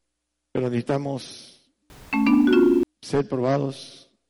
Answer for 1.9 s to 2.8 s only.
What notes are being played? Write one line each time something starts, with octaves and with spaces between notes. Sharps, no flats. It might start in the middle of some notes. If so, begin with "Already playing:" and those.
A3 C#4
B3 D4
F#4
C#4 F4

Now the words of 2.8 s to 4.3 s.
ser probados